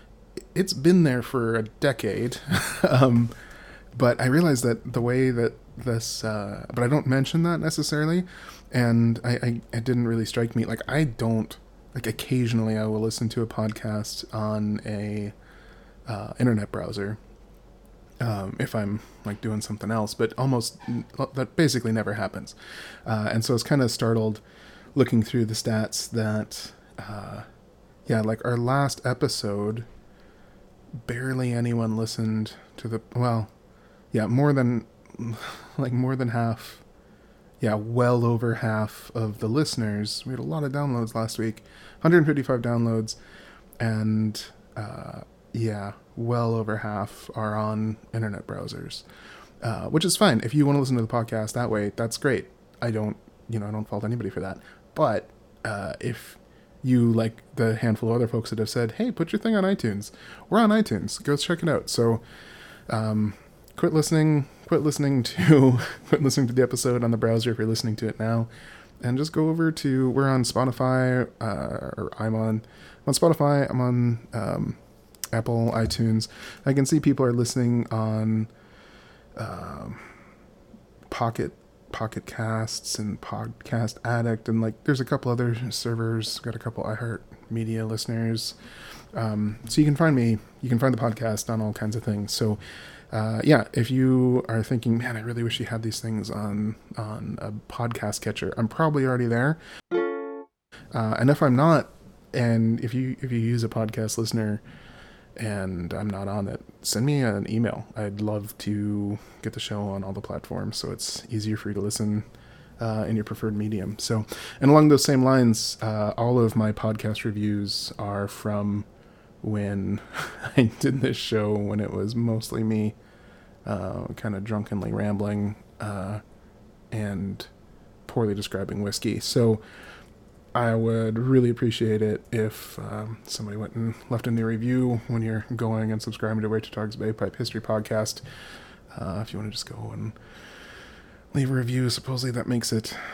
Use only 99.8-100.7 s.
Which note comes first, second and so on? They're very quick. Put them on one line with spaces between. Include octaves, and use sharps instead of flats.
F4 A4 C#4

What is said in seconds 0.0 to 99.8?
it's been there for a decade, um, but I realized that the way that this, uh, but I don't mention that necessarily, and I, I, it didn't really strike me. Like I don't like occasionally I will listen to a podcast on a uh, internet browser um, if I'm like doing something else, but almost that basically never happens. Uh, and so I was kind of startled looking through the stats that, uh, yeah, like our last episode, barely anyone listened to the, well, yeah, more than, like more than half, yeah, well over half of the listeners. We had a lot of downloads last week, 155 downloads, and, uh, yeah, well over half are on internet browsers, uh, which is fine. If you want to listen to the podcast that way, that's great. I don't, you know, I don't fault anybody for that. But uh, if you like the handful of other folks that have said, "Hey, put your thing on iTunes," we're on iTunes. Go check it out. So, um, quit listening. Quit listening to quit listening to the episode on the browser if you're listening to it now, and just go over to we're on Spotify uh, or I'm on on Spotify. I'm on um, Apple iTunes. I can see people are listening on um, Pocket Pocket Casts and Podcast Addict, and like there's a couple other servers. Got a couple iHeart Media listeners. Um, so you can find me. You can find the podcast on all kinds of things. So. Uh, yeah, if you are thinking, man, I really wish you had these things on on a podcast catcher, I'm probably already there.